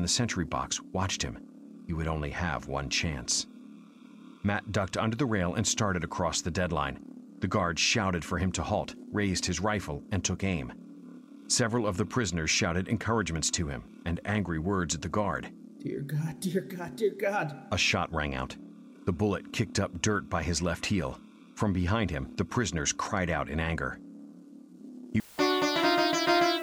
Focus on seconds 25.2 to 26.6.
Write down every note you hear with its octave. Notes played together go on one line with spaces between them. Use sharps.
D4 F#4
D4
E4
D#4 F4
D#4
E4
D#4 F4
E4